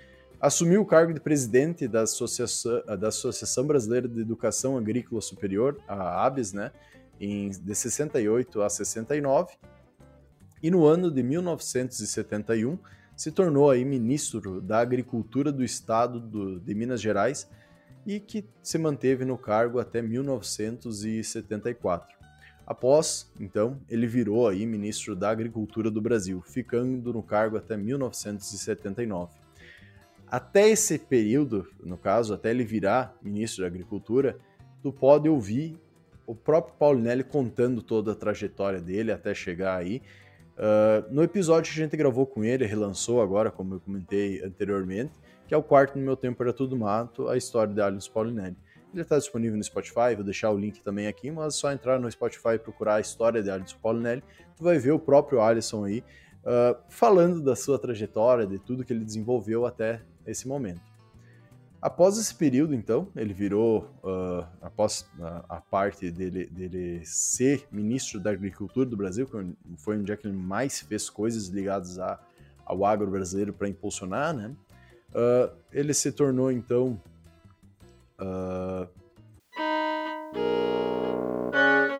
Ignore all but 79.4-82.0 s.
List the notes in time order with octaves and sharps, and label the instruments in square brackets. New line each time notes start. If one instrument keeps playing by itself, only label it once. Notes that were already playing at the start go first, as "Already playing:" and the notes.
[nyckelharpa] D#4 B5
[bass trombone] B1 [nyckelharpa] G#4 A#4
[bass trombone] C#3 [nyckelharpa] C#4 C#5 [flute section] G#4 D5 F#6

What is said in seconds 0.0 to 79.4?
Assumiu o cargo de presidente da Associação, da Associação Brasileira de Educação Agrícola Superior, a ABES, né, em, de 68 a 69. E no ano de 1971 se tornou aí ministro da Agricultura do Estado do, de Minas Gerais e que se manteve no cargo até 1974. Após, então, ele virou aí ministro da Agricultura do Brasil, ficando no cargo até 1979. Até esse período, no caso, até ele virar ministro da Agricultura, tu pode ouvir o próprio Paulinelli contando toda a trajetória dele até chegar aí Uh, no episódio que a gente gravou com ele, relançou agora, como eu comentei anteriormente, que é o quarto no meu tempo para tudo mato, a história de Alice Paulinelli. Ele está disponível no Spotify, vou deixar o link também aqui, mas é só entrar no Spotify e procurar a história de Alisson Paulinelli, tu vai ver o próprio Alisson aí uh, falando da sua trajetória, de tudo que ele desenvolveu até esse momento. Após esse período, então, ele virou, uh, após a, a parte dele, dele, ser ministro da Agricultura do Brasil, que foi onde é que ele mais fez coisas ligadas a, ao agro brasileiro para impulsionar, né? Uh, ele se tornou, então, uh,